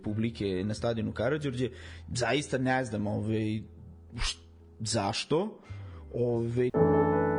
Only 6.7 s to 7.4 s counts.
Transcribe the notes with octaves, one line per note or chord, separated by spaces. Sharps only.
F#2 E3 A3 D4 A4
A4
B4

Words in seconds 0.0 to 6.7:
publike na stadionu Karadžorđe. Zaista ne znam ove, zašto? Ove,